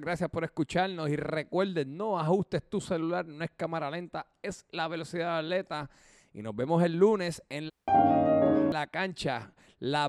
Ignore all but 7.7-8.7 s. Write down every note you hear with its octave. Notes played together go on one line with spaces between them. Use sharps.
G5
G2 D#3 A#3 C#4 F5
D#5
D#5
D#2 D#3 G#3 C#4 C#5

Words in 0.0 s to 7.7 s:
gracias por escucharnos y recuerden, no ajustes tu celular, no es cámara lenta, es la velocidad de atleta. Y nos vemos el lunes en